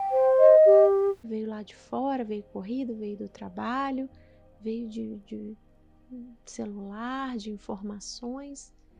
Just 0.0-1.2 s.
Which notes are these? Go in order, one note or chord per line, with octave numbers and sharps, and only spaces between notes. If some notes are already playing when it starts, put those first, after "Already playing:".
Already playing: G5
C5
D#5
G4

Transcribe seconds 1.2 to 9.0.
Veio lá de fora, veio corrido, veio do trabalho, veio de, de celular, de informações.